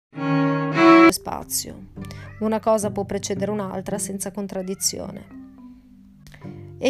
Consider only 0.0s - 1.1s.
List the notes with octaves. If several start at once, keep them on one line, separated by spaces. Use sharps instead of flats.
D#3 C#4
F#3 E4 F#4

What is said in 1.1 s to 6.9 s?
e spazio. Una cosa può precedere un'altra senza contraddizione. E